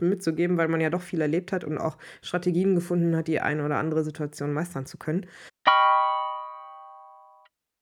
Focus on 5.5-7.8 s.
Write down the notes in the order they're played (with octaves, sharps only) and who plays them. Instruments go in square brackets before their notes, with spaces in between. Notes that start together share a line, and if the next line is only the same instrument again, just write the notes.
[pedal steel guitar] D#5 G5 B5 C#6 F6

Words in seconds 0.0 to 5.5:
mitzugeben, weil man ja doch viel erlebt hat und auch Strategien gefunden hat, die eine oder andere Situation meistern zu können.